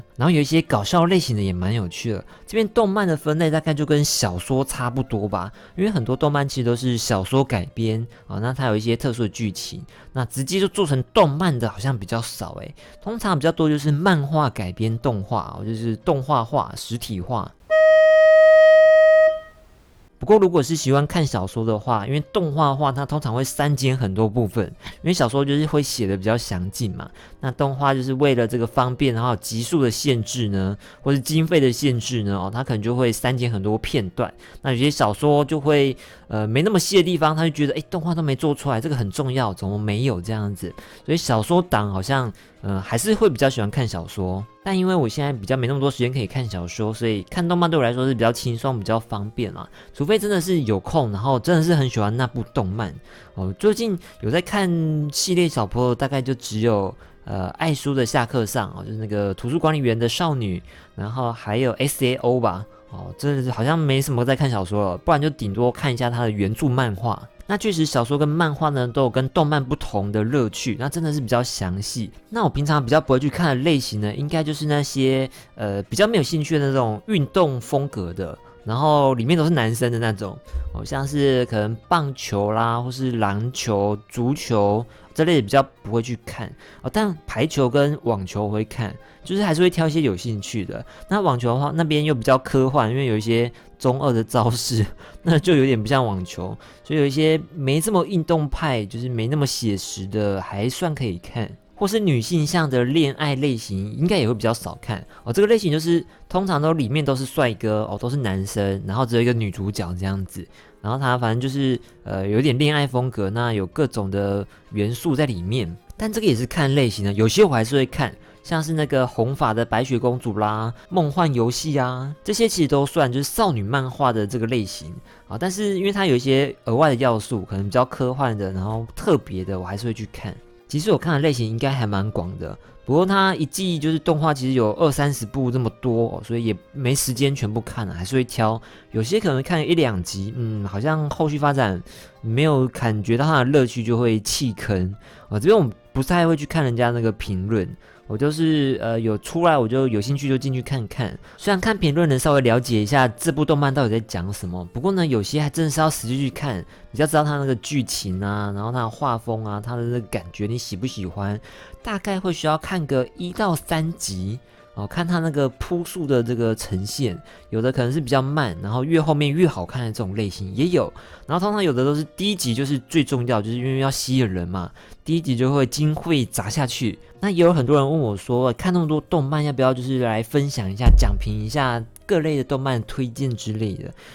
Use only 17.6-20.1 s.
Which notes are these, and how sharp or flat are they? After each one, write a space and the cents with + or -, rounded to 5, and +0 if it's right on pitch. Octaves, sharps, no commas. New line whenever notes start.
D#5 +20